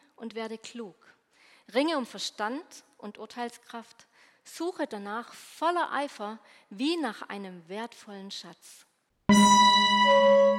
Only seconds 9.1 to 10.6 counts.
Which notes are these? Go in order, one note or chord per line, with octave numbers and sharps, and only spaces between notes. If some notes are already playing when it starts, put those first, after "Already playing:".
G#3 B5
C#5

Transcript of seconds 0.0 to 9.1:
und werde klug. Ringe um Verstand und Urteilskraft. Suche danach voller Eifer wie nach einem wertvollen Schatz.